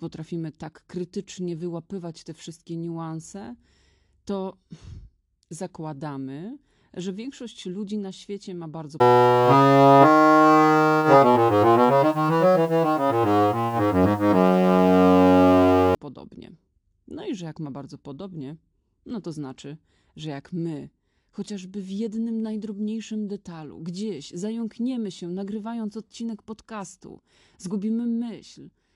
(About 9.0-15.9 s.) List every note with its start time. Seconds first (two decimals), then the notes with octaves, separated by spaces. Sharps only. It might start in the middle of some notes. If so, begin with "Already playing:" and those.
Already playing: B2
9.47 C#3
10.00 D#3
11.08 C#3
11.21 B2
11.34 A#2
11.48 G#2
11.61 A#2
11.75 B2
11.88 C#3
12.02 D#3
12.14 D#3
12.28 E3
12.41 F#3
12.55 E3
12.69 E3
12.82 D#3
12.96 C#3
13.09 A#2
13.22 G#2
13.50 A#2
13.76 G#2
13.91 F#2
14.03 G#2
14.17 G#2
14.30 F#2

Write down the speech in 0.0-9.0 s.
potrafimy tak krytycznie wyłapywać te wszystkie niuanse, to zakładamy, że większość ludzi na świecie ma bardzo